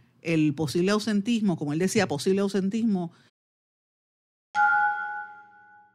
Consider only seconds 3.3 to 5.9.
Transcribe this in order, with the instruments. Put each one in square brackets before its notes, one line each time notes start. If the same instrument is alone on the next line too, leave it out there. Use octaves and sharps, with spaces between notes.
[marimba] G#5 F6 F#6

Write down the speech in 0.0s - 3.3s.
el posible ausentismo, como él decía, posible ausentismo